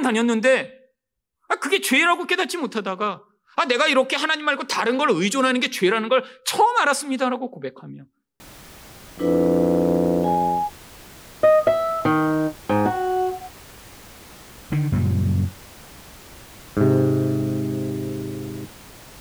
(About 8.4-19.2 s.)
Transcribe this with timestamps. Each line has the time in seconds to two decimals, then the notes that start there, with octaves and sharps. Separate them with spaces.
9.19 F2 D4 E4 B4
10.24 G#5
11.43 D#5
11.67 E5
12.05 D#3
12.69 G#2
12.86 F#4
14.72 D3 D#3
14.92 F#2 A#2 C#3 G3
16.77 G#2 C3